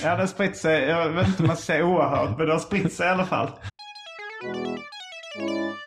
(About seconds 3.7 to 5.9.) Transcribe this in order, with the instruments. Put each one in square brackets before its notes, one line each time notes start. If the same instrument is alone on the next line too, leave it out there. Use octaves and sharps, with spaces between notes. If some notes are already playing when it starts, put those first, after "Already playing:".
[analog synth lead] G#5
G#5
E5
G#4
A4
[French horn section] E2 B2 G#3 B3 F#4 [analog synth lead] B4
[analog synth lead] D5
E5
D5
G#5
F#5
E5
E5
D5
[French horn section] G#2 G#3 C#4 E4 [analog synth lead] C#5
[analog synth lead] D5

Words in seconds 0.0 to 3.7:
Ja, det har spritt sig. Jag vet inte om man säga oerhört. Men det har spritt sig i alla fall.